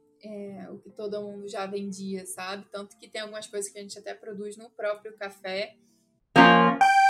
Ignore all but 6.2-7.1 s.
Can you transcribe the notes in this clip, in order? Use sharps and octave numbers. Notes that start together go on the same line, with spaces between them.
F3 A#3 C#4 F4
G5